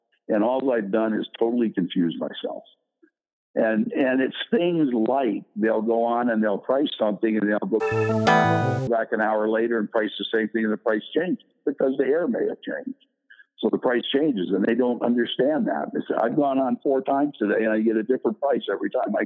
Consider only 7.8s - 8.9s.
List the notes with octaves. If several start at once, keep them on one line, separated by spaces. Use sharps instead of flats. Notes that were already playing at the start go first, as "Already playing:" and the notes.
Already playing: G3 A4
A2
A3
E3 G3 B3
A2
C3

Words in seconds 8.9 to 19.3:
back an hour later and price the same thing and the price changes because the air may have changed. So the price changes and they don't understand that. I've gone on four times today and I get a different price every time I